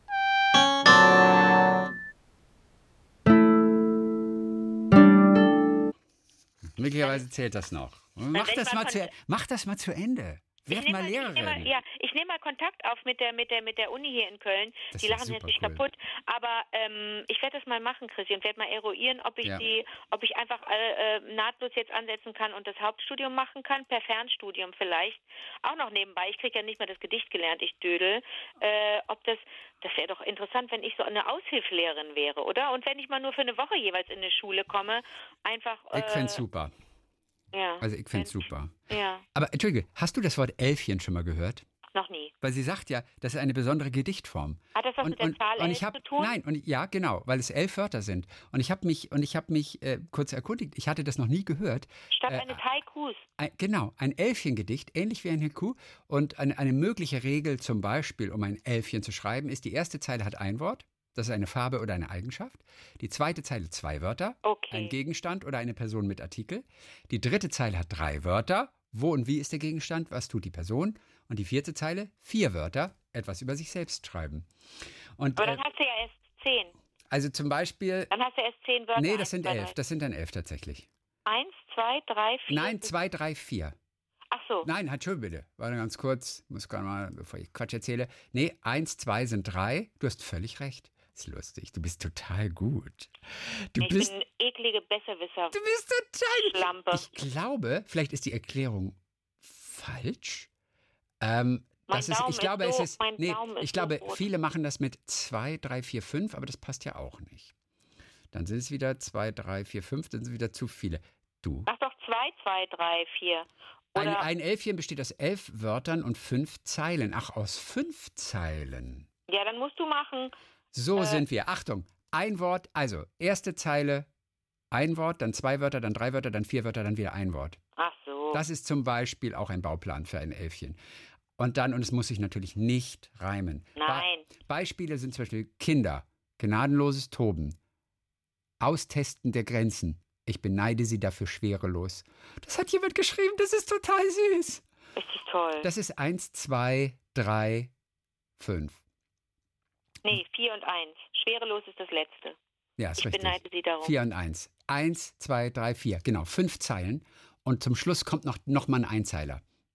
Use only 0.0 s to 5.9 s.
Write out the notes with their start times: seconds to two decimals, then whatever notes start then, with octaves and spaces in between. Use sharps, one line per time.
0.11 G5
0.54 C#4
0.86 A#2 D3 F#3 C4 D4 A5 A6
3.26 A3 E4
4.92 G3 D4
5.35 A4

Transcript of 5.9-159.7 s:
Möglicherweise zählt das noch. Mach das, mal zu, mach das mal zu Ende. Werd mal ich nehm Lehrerin. ja, ich nehme mal Kontakt auf mit der mit der mit der Uni hier in Köln. Das die lachen sich cool. kaputt, aber ähm, ich werde das mal machen, Chrissy, und werde mal eruieren, ob ich Ja. die, ob ich einfach äh, äh, nahtlos jetzt ansetzen kann und das Hauptstudium machen kann, per Fernstudium vielleicht, auch noch nebenbei. Ich kriege ja nicht mehr das Gedicht gelernt, ich dödel. Äh, ob das, das wäre doch interessant, wenn ich so eine Aushilfslehrerin wäre, oder? Und wenn ich mal nur für eine Woche jeweils in eine Schule komme, einfach. Ich äh, find's super. Ja. Also ich find's super. Ja, Aber Entschuldige, hast du das Wort Elfchen schon mal gehört? noch nie. Weil sie sagt ja, das ist eine besondere Gedichtform. Hat das was mit der Zahl und ich hab, zu tun? Nein, und ja, genau, weil es elf Wörter sind. Und ich habe mich und ich habe mich äh, kurz erkundigt. Ich hatte das noch nie gehört. Statt Äh, eines Haikus. Ein, genau, ein Elfchengedicht, ähnlich wie ein Haiku. Und eine, eine mögliche Regel zum Beispiel, um ein Elfchen zu schreiben, ist, die erste Zeile hat ein Wort. Das ist eine Farbe oder eine Eigenschaft. Die zweite Zeile zwei Wörter. Okay. Ein Gegenstand oder eine Person mit Artikel. Die dritte Zeile hat drei Wörter. Wo und wie ist der Gegenstand? Was tut die Person? Und die vierte Zeile vier Wörter. Etwas über sich selbst schreiben. Und Aber äh, dann hast du ja erst zehn. also zum Beispiel. Dann hast du erst zehn Wörter. Nee, Eins, das sind elf. drei. Das sind dann elf tatsächlich. Eins, zwei, drei, vier. Nein, zwei, drei, vier. Ach so. Nein, halt schon bitte. Warte ganz kurz. Muss gerade mal, bevor ich Quatsch erzähle. Nee, eins, zwei sind drei. Du hast völlig recht. Ist lustig. Du bist total gut. Du ich bist, bin eine eklige Besserwisser. du bist total. Schlampe. Ich glaube, vielleicht ist die Erklärung falsch. Ähm, Mein das ist, Daumen ich glaube, ist es so- ist, mein nee, ist ich so glaube, rot. viele machen das mit zwei, drei, vier, fünf, aber das passt ja auch nicht. Dann sind es wieder zwei, drei, vier, fünf, dann sind es wieder zu viele. Du. Mach doch zwei, zwei, drei, vier. Ein, Oder ein Elfchen besteht aus elf Wörtern und fünf Zeilen. Ach, aus fünf Zeilen. ja, dann musst du machen. So sind wir. Achtung, ein Wort, also erste Zeile, ein Wort, dann zwei Wörter, dann drei Wörter, dann vier Wörter, dann wieder ein Wort. Ach so. Das ist zum Beispiel auch ein Bauplan für ein Elfchen. Und dann, und es muss sich natürlich nicht reimen. Nein. Beispiele sind zum Beispiel Kinder, gnadenloses Toben, Austesten der Grenzen. Ich beneide sie dafür schwerelos. Das hat jemand geschrieben, das ist total süß. Richtig toll. Das ist eins, zwei, drei, fünf. Nee, vier und eins. Schwerelos ist das letzte. Ja, ist Ich richtig. beneide sie darum. Vier und eins. Eins, zwei, drei, vier. Genau, fünf Zeilen. Und zum Schluss kommt noch, noch mal ein Einzeiler.